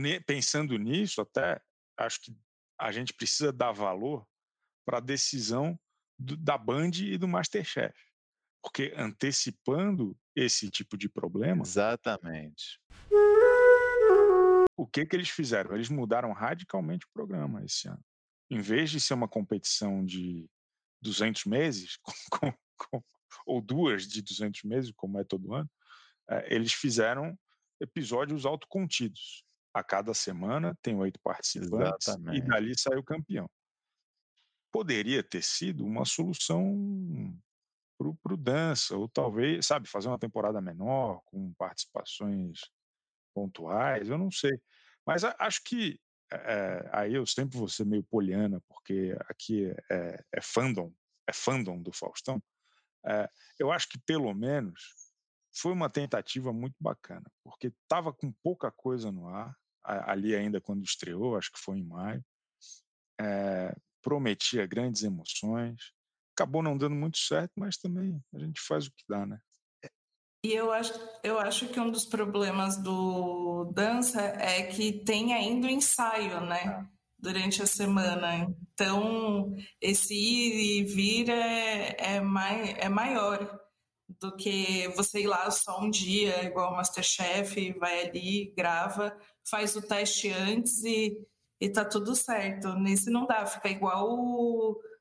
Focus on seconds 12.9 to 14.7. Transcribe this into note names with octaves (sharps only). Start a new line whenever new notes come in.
G#4
A4
B4
A4
F#4
G#4
F#4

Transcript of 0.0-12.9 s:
pensando nisso, até acho que a gente precisa dar valor para a decisão do, da Band e do Masterchef. Porque antecipando esse tipo de problema. Exatamente.